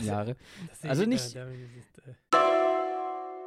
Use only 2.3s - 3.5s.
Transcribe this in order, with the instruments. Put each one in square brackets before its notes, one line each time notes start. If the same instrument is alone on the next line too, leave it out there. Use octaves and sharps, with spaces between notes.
[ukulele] E4 D5 E5 [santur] F#4 C5 D6 [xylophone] E6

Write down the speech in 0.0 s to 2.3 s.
Das- Jahre. Das Also ich- nicht- Da, jetzt, äh,